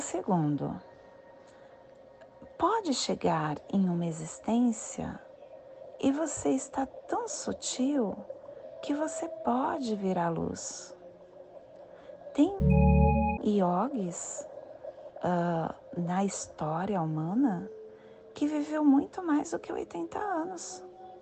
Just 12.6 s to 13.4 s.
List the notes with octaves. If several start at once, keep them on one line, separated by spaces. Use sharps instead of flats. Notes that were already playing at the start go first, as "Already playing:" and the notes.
Already playing: D2 D3 F#3
G#5